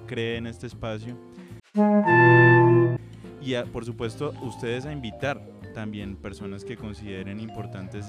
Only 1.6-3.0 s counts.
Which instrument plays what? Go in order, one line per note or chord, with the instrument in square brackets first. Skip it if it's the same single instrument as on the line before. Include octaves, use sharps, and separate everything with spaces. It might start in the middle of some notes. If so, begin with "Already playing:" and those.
[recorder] G#3
[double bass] B2 E3 [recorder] F4 [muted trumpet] A5